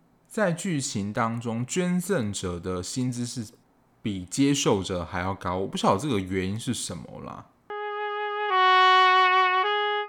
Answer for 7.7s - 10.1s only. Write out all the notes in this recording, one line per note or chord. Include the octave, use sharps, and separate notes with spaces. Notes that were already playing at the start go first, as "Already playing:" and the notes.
Already playing: G#4
F#4
G#4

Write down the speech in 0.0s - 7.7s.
在剧情当中捐赠者的薪资是。比接受者还要高，我不晓得这个原因是什么啦，